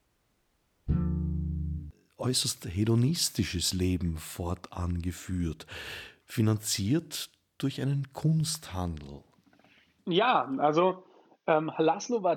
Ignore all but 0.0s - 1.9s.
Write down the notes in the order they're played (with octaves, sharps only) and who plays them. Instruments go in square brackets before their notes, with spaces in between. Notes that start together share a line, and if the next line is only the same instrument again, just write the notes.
[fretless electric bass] D#2 D3 F3 A#3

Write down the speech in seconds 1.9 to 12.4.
äußerst hedonistisches Leben fortan geführt, finanziert durch einen Kunsthandel. Ja, also ähm, Laszlo war